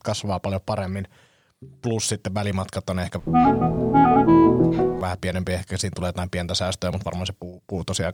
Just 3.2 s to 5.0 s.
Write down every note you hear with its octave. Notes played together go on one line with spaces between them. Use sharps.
E2
B3
B2 A3 C#4
E2 B3
B2 A3
E2 C#4
B3
B2 A3 C#4
E2 E4
B2 A3
E3
B3 F#4